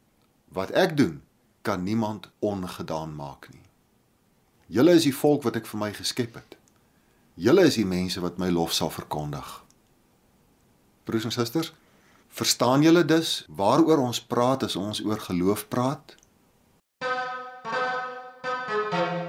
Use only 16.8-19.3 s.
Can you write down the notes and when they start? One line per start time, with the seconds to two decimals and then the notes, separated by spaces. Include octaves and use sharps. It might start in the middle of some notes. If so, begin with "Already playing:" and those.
17.01 B3
17.65 A3
17.72 B3
18.44 B3
18.68 G#3
18.92 E3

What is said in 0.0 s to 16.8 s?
Wat ek doen, kan niemand ongedaan maak nie. Julle is die volk wat ek vir my geskep het. Julle is die mense wat my lof sal verkondig. Broers en susters, verstaan julle dus waaroor ons praat as ons oor geloof praat?